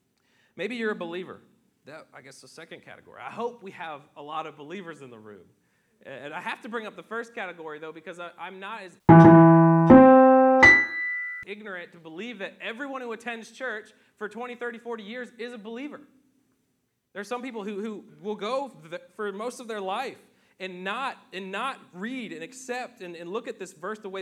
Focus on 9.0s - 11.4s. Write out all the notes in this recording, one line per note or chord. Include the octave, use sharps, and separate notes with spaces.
E3
E3
C4
B6